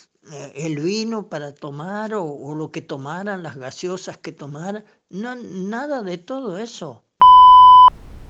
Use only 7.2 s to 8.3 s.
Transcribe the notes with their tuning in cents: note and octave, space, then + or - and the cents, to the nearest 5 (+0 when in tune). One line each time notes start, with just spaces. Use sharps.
B5 +25